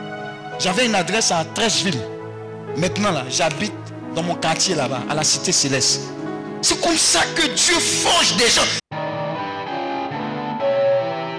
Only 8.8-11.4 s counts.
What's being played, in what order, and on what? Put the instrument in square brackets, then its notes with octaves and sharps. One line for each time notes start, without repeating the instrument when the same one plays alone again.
[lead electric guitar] A2 D#3 [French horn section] D#4 D5
[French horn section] G2 [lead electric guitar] G4 B4
[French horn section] G#3 C#4 F4 [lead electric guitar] G#4 G5
[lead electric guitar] D3 A3 [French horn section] B3
[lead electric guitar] G4 E5 [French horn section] C#5
[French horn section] E3 E4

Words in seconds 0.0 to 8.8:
J'avais une adresse à Trècheville. Maintenant, là, j'habite dans mon quartier là-bas, à la cité céleste. C'est comme ça que Dieu forge des gens.